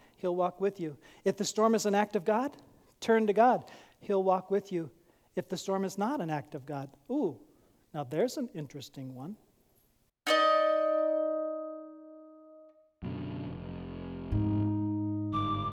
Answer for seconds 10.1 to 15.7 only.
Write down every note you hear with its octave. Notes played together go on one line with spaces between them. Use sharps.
D#4 D5 D#5
F#2 B2 D3
F1
G#2 D#4
G1 D6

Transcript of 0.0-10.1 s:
He'll walk with you. If the storm is an act of God, turn to God. He'll walk with you. If the storm is not an act of God, ooh, now, there's an interesting one.